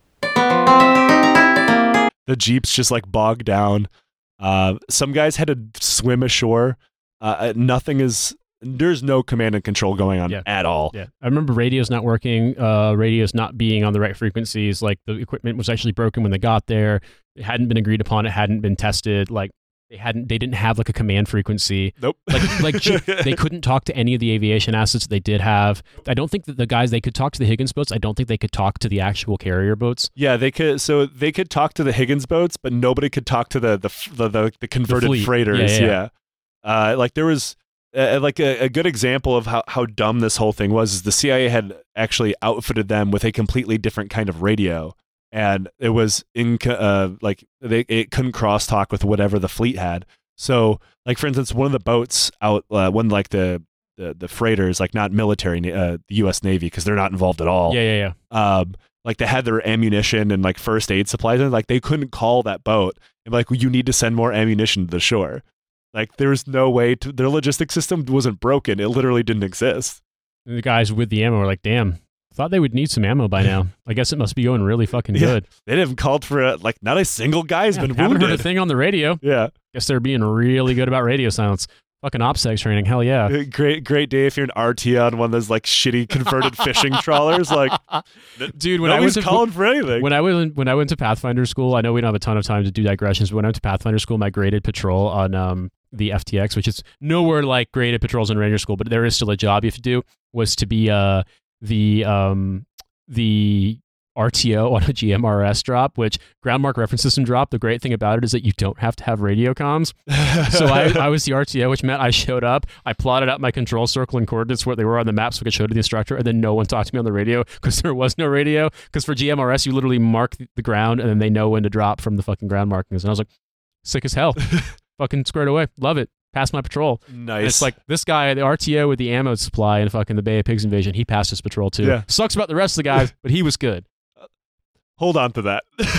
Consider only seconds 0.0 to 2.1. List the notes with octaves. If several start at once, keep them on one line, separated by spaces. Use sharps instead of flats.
D5
B3
F3
C4
E5
G4
D#4
A#5
E4
D5
A#3
G#4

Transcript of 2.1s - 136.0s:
The jeeps just like bogged down. Uh, some guys had to swim ashore. Uh, uh, nothing is. There's no command and control going on Yeah. at all. Yeah, I remember radios not working, uh, radios not being on the right frequencies. Like the equipment was actually broken when they got there. It hadn't been agreed upon. It hadn't been tested. Like they hadn't. They didn't have like a command frequency. Nope. Like like they couldn't talk to any of the aviation assets they did have. I don't think that the guys they could talk to the Higgins boats. I don't think they could talk to the actual carrier boats. Yeah, they could. So they could talk to the Higgins boats, but nobody could talk to the the the, the, the converted fleet. freighters. Yeah, Yeah, yeah, Uh, like there was uh, like a, a good example of how how dumb this whole thing was. Is the CIA had actually outfitted them with a completely different kind of radio and it was in uh, like they it couldn't crosstalk with whatever the fleet had. So, like for instance, one of the boats out, uh, one like the the, the freighters, like not military, uh, the U.S. Navy, because they're not involved at all. Yeah, yeah, yeah. Um, like they had their ammunition and like first aid supplies, and like they couldn't call that boat and like, well, you need to send more ammunition to the shore. Like there was no way to their logistic system wasn't broken; it literally didn't exist. And the guys with the ammo were like, "Damn, thought they would need some ammo by now. I guess it must be going really fucking Yeah. good." They didn't called for it. Like not a single guy has Yeah, been haven't heard a thing on the radio. Yeah, Guess they're being really good about radio silence. Fucking OPSEC training, hell yeah. great, great day if you're an RT on one of those like shitty converted fishing trawlers. Like, Dude, when I was calling for anything. when I went when I went to Pathfinder school, I know we don't have a ton of time to do digressions, but when I went to Pathfinder school, my graded patrol on um, the FTX, which is nowhere like graded patrols in Ranger School, but there is still a job you have to do, was to be uh, the um, the RTO on a GMRS drop, which ground mark reference system drop. The great thing about it is that you don't have to have radio comms. So I, I was the RTO, which meant I showed up, I plotted out my control circle and coordinates where they were on the map so I could show to the instructor, and then no one talked to me on the radio because there was no radio. Because for GMRS, you literally mark the ground and then they know when to drop from the fucking ground markings. And I was like, sick as hell. fucking squared away. Love it. Pass my patrol. And nice. it's like this guy, the RTO with the ammo supply and fucking the Bay of Pigs invasion, he passed his patrol too. Yeah. Sucks about the rest of the guys, but he was good. hold on to that.